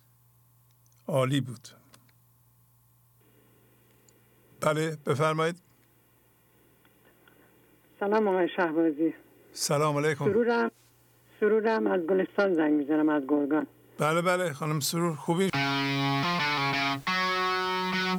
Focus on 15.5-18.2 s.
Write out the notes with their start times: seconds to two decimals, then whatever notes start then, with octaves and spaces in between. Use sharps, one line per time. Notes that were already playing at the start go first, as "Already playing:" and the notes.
15.54 C#3
16.23 F3
16.39 D3
16.57 C#3
16.73 C#3
17.08 F#3
17.94 F#3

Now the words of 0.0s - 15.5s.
عالی بود. بله بفرمایید. سلام آقای شهبازی. سلام علیکم. سرورم سرورم از گلستان زنگ می‌زنم از گرگان. بله بله خانم سرور خوبین